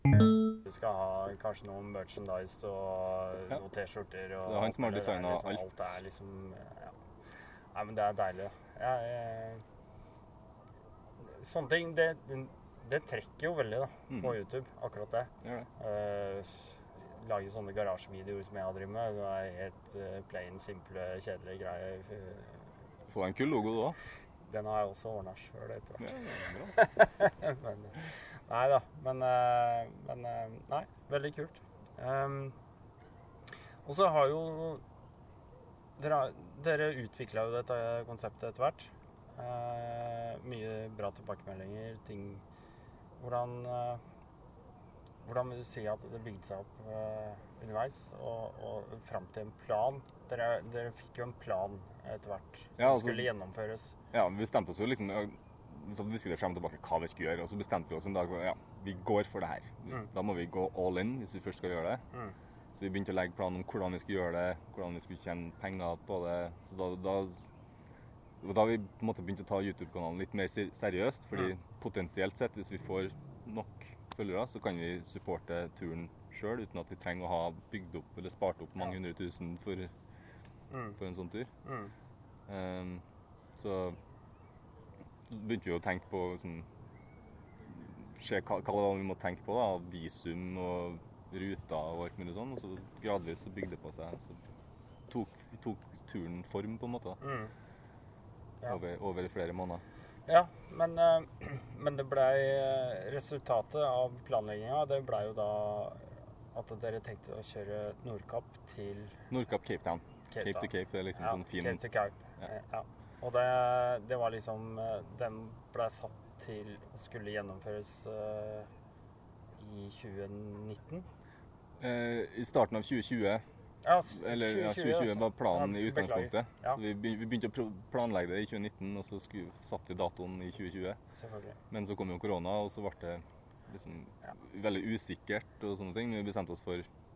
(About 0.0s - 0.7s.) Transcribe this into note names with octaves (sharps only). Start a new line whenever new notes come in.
C#3
G#2
A3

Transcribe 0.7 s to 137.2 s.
Du skal ha kanskje noe merchandise og noen T-skjorter. det er han som har designet liksom, alt. Alt er liksom ja. Nei, men det er deilig. Ja, jeg, sånne ting, det, det trekker jo veldig da, Mm. på YouTube, akkurat det. Ja. det. Eh, lage sånne garasjevideoer som jeg har drevet med. Det er helt eh, plain, simple, kjedelige greier. Få en kul logo, du òg. Den har jeg også ordna sjøl etter hvert. Ja, men, nei da. Men, eh, men eh, Nei, veldig kult. Um, og så har jo Dere, dere utvikla jo dette konseptet etter hvert. Uh, mye bra tilbakemeldinger, ting Hvordan uh, hvordan vil du si at det bygde seg opp uh, underveis og, og fram til en plan? Dere, dere fikk jo en plan etter hvert som Ja, altså- skulle gjennomføres. Ja, vi stemte oss jo liksom og diskuterte frem og tilbake hva vi skulle gjøre, og så bestemte vi oss en dag for ja, vi går for det her. Mm. Da må vi gå all in hvis vi først skal gjøre det. Mm. Så vi begynte å legge planen om hvordan vi skulle gjøre det, hvordan vi skulle tjene penger på det. Så da, da, da vi på en måte begynte å ta YouTube-kanalen litt mer seriøst. fordi Mm. potensielt sett, hvis vi får nok følgere, så kan vi supporte turen sjøl uten at vi trenger å ha bygd opp eller spart opp mange hundre tusen for, Mm. for en sånn tur. Mm. Ehm, så begynte vi å tenke på liksom, se hva, hva vi må tenke på. da, Visum og ruter og alt mulig sånn. Og så gradvis så bygde det på seg. Så tok, tok turen form, på en måte, da, Mm. Ja. over, over flere måneder. Ja, men, eh, men det blei Resultatet av planlegginga, det blei jo da at dere tenkte å kjøre Nordkapp til Nordkapp Cape Town. Cape Cape, to Cape det er liksom ja, sånn fin Cape to Cape. Ja. Eh, Ja. Og det, det var liksom eh, Den blei satt til å skulle gjennomføres uh, i 2019. eh, I starten av 2020 Ja, Eller ja, 2020, 2020 var planen Ja, i utgangspunktet. Ja. Så vi, begy- vi begynte å planlegge det i 2019, og så satte vi datoen i 2020. Selvfølgelig. Men så kom jo korona, og så ble det liksom veldig usikkert og sånne ting. Men vi bestemte oss for